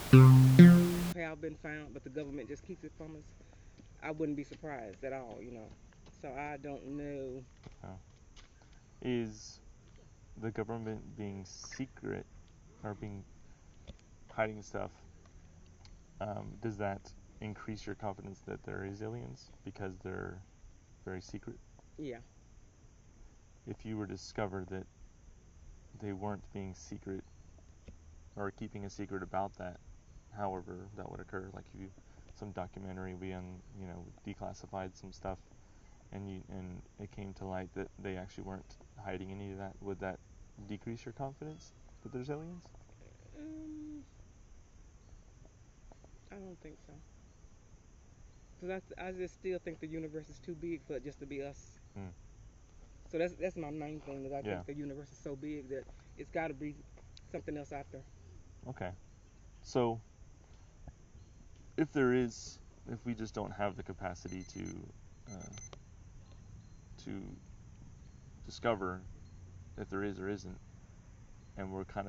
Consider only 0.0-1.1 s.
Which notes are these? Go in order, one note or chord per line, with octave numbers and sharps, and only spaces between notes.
C3
F3